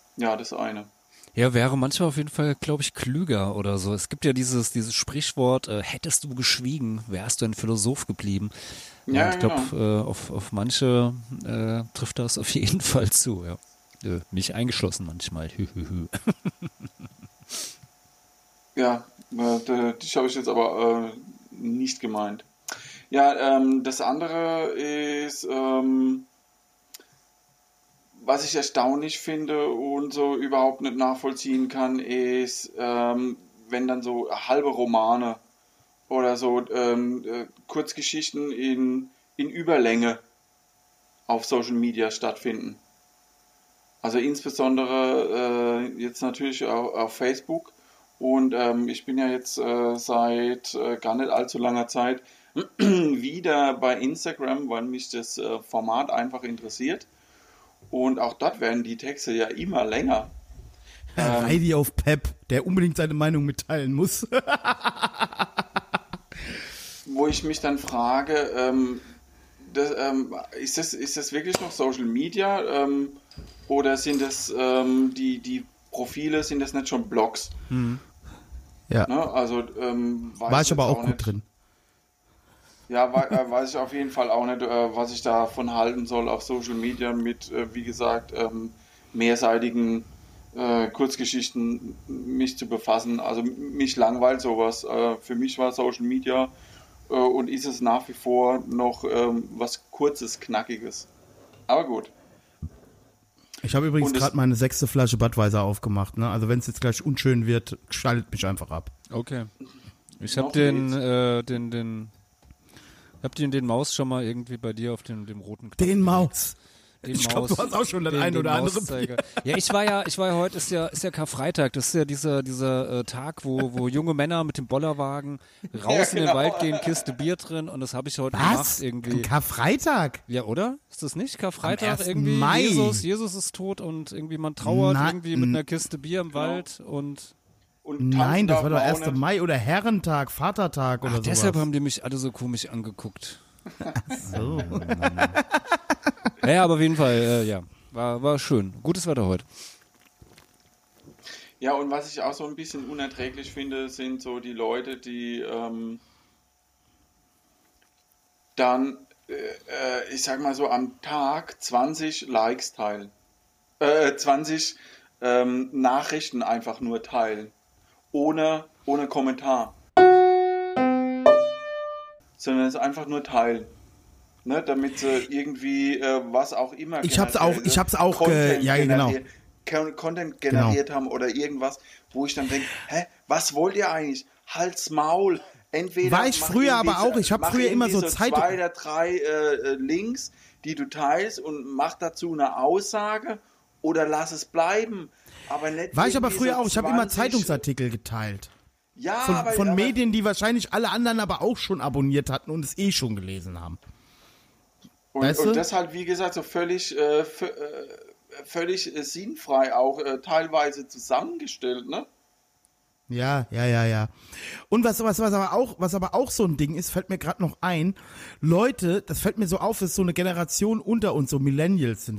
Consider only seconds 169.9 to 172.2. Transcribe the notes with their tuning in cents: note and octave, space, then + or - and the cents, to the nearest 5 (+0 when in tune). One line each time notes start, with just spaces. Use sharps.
F#4 -15
C4 -35
D5 +20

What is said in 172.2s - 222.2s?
Sondern es einfach nur teilen. Ne, damit sie irgendwie äh, was auch immer Ich hab's auch- ich hab's auch, Content ja, genau. Content generiert haben oder irgendwas, wo ich dann denke, hä, was wollt ihr eigentlich? Halt's Maul. Entweder War ich früher aber auch. Ich hab mach früher immer so Zeitung- zwei oder drei äh, äh, Links, die du teilst und mach dazu eine Aussage oder lass es bleiben. Aber nicht War ich aber früher auch. Ich habe immer 20 Zeitungsartikel geteilt. Ja, Von, aber, von aber, Medien, die wahrscheinlich alle anderen aber auch schon abonniert hatten und es eh schon gelesen haben. Und, Weißt du? und das halt, wie gesagt, so völlig, äh, äh, völlig äh, sinnfrei auch äh, teilweise zusammengestellt, ne? Ja, ja, ja, ja. Und was, was, was aber auch, was aber auch so ein Ding ist, fällt mir gerade noch ein. Leute, das fällt mir so auf, ist so eine Generation unter uns, so Millennials sind